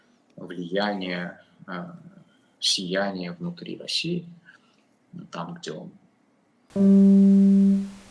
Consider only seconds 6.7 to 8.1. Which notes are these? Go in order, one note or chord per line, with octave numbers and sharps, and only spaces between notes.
G3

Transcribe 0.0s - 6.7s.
влияния, а, сияния внутри России, там, где он